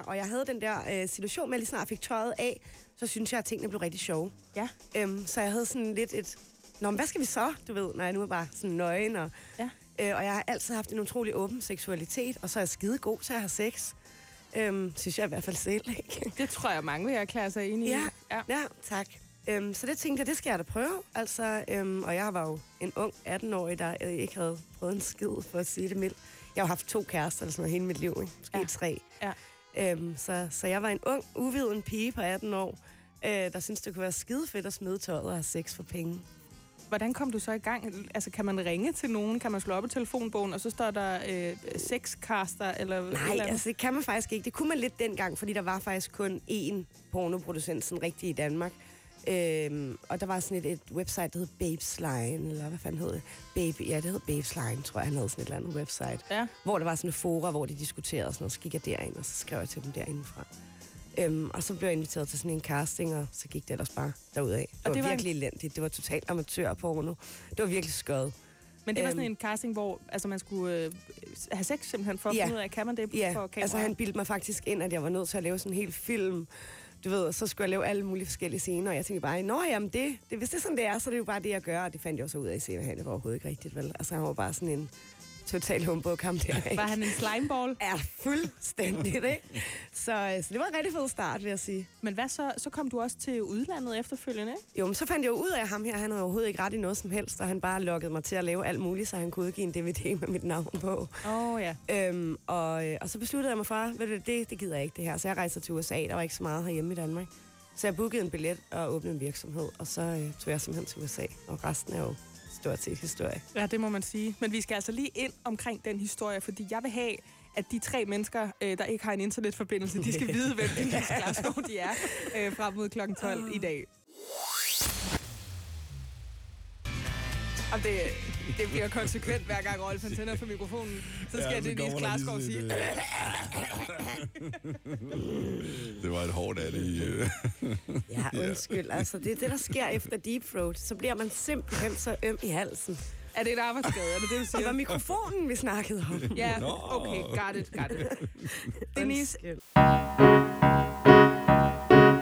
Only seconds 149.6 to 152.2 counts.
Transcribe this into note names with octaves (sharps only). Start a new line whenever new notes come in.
C#2
C#3 G#3 F#4
C#2
C#3 G#3 F#4
C#2
C#3 G#3 F#4